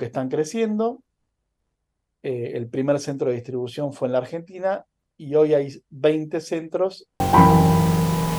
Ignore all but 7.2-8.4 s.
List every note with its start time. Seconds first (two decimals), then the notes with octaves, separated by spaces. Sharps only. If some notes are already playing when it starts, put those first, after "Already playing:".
Already playing: F#1 G5
7.33 F#2 E3 G5 B5